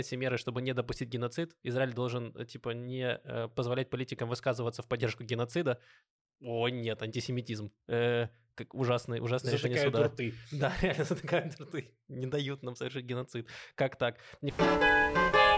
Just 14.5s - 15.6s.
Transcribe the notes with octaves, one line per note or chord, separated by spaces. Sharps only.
F3 F#3 D4 E4 A4
B4 G#5
F3 C5
G#3 G#4 C5 D5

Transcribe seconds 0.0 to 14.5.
все меры, чтобы не допустить геноцид. Израиль должен, типа, не позволять политикам высказываться в поддержку геноцида. О, нет, антисемитизм. Э, как ужасное, ужасное решение суда. рты. Да, реально затыкают рты. Не дают нам совершить геноцид. Как так? И